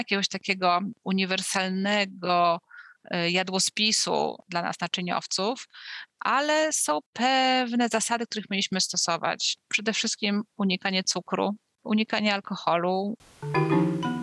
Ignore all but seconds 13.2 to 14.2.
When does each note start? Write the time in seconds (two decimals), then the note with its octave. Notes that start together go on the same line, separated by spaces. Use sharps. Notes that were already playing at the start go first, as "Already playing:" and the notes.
13.42 D3
13.54 D#3 E4 F#4 G4 G5
13.70 F3 C#4 D#4 E4 G4
14.03 B3 B5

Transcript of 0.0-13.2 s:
jakiegoś takiego uniwersalnego Y, jadłospisu dla nas naczyniowców, ale są pewne zasady, których mieliśmy stosować. Przede wszystkim unikanie cukru, unikanie alkoholu,